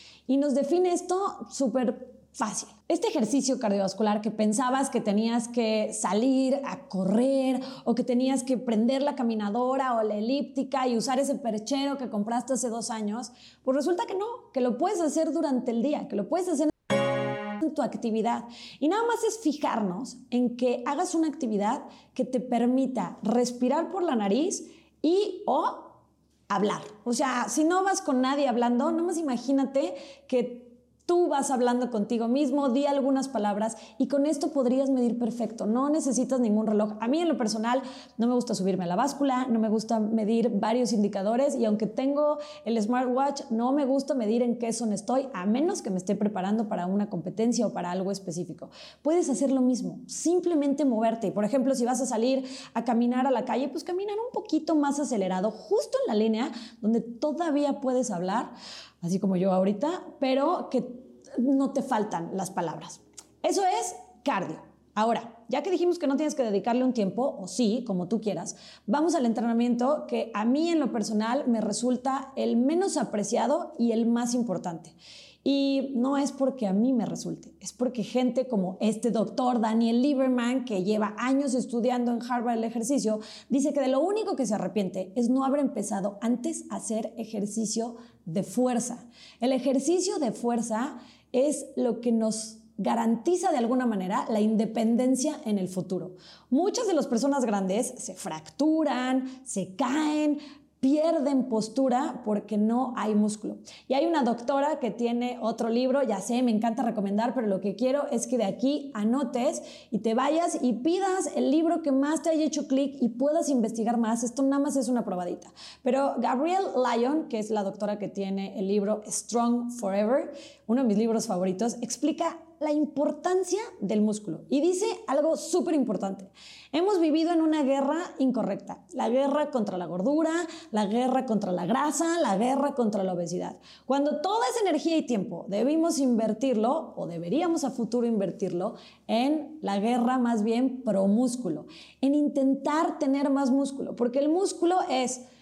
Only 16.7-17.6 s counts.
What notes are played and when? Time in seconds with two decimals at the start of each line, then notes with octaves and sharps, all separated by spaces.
16.90 C3 G#3 F4 C#5